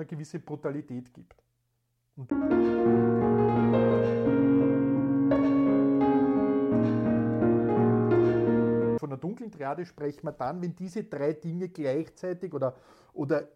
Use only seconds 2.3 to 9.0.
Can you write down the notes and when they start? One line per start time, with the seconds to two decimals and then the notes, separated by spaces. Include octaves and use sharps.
2.31 C#4
2.41 D#4
2.50 A#3 F4
2.78 F4
2.85 A#2 F#4
3.21 A#2 G#4
3.38 G#4
3.49 G#4
3.56 A#3 A#4
3.73 C5
3.91 G#3 C5
4.25 C#3 A#4
4.61 C#3 C5
4.96 C#3
5.31 C#3 C#5
5.66 G#3 C5
6.01 C4 G#4
6.36 G#3
6.71 A#2 D#4
7.06 A#2 D#4
7.41 A#2 F4
7.69 G#4
7.76 A#2 F#4
8.11 A#3 F4
8.21 D#4
8.29 F4
8.47 A#3
8.81 A#3